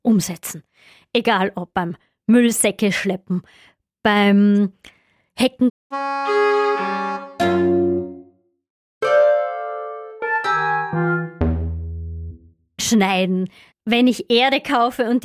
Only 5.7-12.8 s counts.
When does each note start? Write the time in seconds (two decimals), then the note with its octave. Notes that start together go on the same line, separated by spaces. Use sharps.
5.92 C#4
6.26 G#4
6.78 G3
7.40 F#2 C#4 F4
9.02 A4 C5 D5 F5
10.22 A#4 A5
10.44 D#3 G4 G#5 A#5 E6
10.93 E3 F4
11.41 E2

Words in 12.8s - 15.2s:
schneiden, wenn ich Erde kaufe und